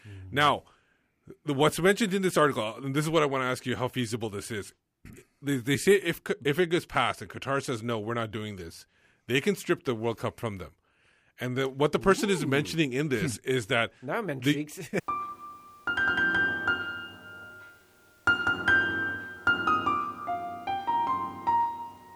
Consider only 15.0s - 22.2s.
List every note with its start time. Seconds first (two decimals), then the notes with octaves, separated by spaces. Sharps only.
15.08 D6
15.87 F6
15.97 G6
16.08 F6
16.17 G6
16.35 G6
16.67 F6
18.27 F6
18.47 F6
18.68 G6
19.47 F6
19.67 D#6
19.86 D6
20.27 F5
20.67 G5
20.87 A#5
21.07 C6
21.47 A#5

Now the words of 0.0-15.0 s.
Now, the, what's mentioned in this article, and this is what I want to ask you: how feasible this is. They, they say if if it gets passed and Qatar says no, we're not doing this, they can strip the World Cup from them. And the, what the person is mentioning in this is that Now I'm the, intrigued.